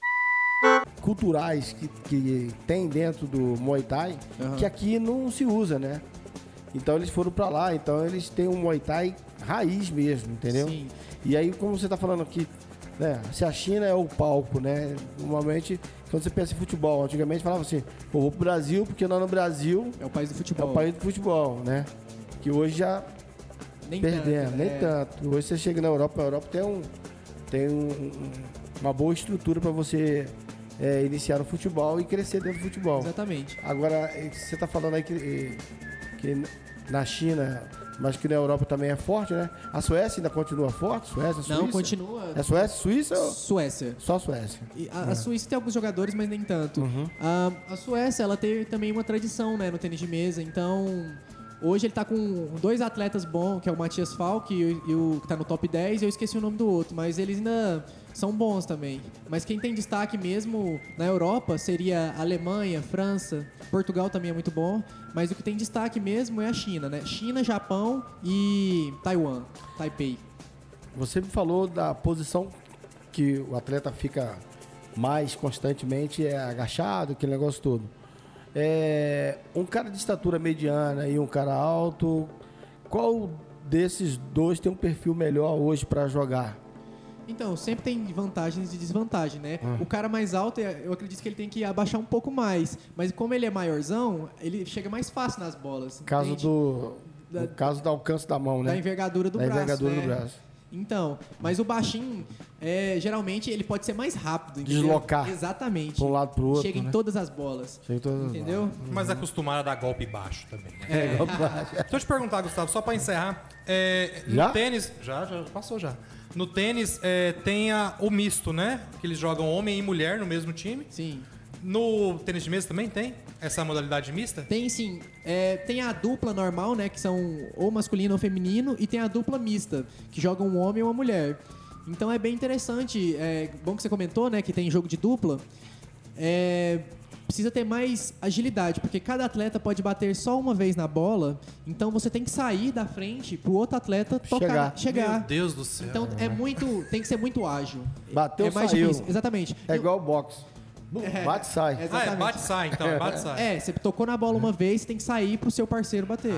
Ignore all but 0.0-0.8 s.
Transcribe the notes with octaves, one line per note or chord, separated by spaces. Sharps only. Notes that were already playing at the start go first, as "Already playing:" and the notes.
B5
C4 A4 C#6 F#6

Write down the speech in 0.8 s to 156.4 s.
culturais que, que tem dentro do Muay Thai, que aqui não se usa, né? Então eles foram pra lá, então eles têm um Muay Thai raiz mesmo, entendeu? Sim. E aí, como você tá falando aqui, né? Se a China é o palco, né? Normalmente, quando você pensa em futebol, antigamente falava assim, pô, vou pro Brasil, porque lá no Brasil É o país do é futebol. o país do futebol, né? Que hoje já Nem perdendo, tanto, nem é. tanto. Hoje você chega na Europa, a Europa tem, um, tem um- um- uma boa estrutura para você é, iniciar no futebol e crescer dentro do futebol. Exatamente. Agora, eh, você está falando aí que, que na China, mas que na Europa também é forte, né? A Suécia ainda continua forte? Suécia, Suíça? Não, continua. É Suécia, Suíça ou Suécia. só Suécia? A, a Suíça tem alguns jogadores, mas nem tanto. Uhum. A, a Suécia, ela tem também uma tradição, né, no tênis de mesa. Então, hoje ele tá com dois atletas bons, que é o Matias Falk e, o- e o que tá no top 10, e eu esqueci o nome do outro, mas eles ainda são bons também. Mas quem tem destaque mesmo na Europa seria Alemanha, França, Portugal também é muito bom, mas o que tem destaque mesmo é a China, né? China, Japão e Taiwan, Taipei. Você me falou da posição que o atleta fica mais constantemente é agachado, aquele negócio todo. É, um cara de estatura mediana e um cara alto, qual desses dois tem um perfil melhor hoje para jogar? Então, sempre tem vantagens e desvantagens, né? Ah. O cara mais alto, eu acredito que ele tem que abaixar um pouco mais. Mas como ele é maiorzão, ele chega mais fácil nas bolas. No caso entende? do Da- caso do alcance da mão, né? Da envergadura do Da braço. envergadura né? do braço. Então, mas o baixinho, é, geralmente, ele pode ser mais rápido. entendeu? Deslocar. Exatamente. Pra um lado pro outro, Chega né? em todas as bolas. Chega em todas as Entendeu? Mas acostumado a dar golpe baixo também. né? É, igual pra- Deixa eu te perguntar, Gustavo, só pra encerrar. É, Já? No tênis. Já, já passou já. No tênis é, tem a- o misto, né? Que eles jogam homem e mulher no mesmo time. Sim. No tênis de mesa também tem essa modalidade mista? Tem sim. É, tem a dupla normal, né? Que são ou masculino ou feminino. E tem a dupla mista, que joga um homem e uma mulher. Então é bem interessante. É bom que você comentou, né? Que tem jogo de dupla. É, precisa ter mais agilidade, porque cada atleta pode bater só uma vez na bola. Então você tem que sair da frente pro outro atleta tocar, chegar. Meu Deus do céu. Então é muito. Tem que ser muito ágil. Bateu, é mais saiu. difícil. Exatamente. É igual o boxe. Bum, Bate e sai. ah, é bate e sai, então. é Bate e sai. É, você tocou na bola uma vez, você tem que sair pro seu parceiro bater.